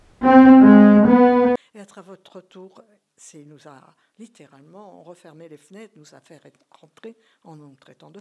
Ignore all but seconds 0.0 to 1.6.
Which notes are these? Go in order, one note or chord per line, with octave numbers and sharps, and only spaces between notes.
C4
G#3
B3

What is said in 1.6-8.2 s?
Et à votre tour, c'est nous a littéralement refermé les fenêtres, nous a fait rentrer en nous traitant de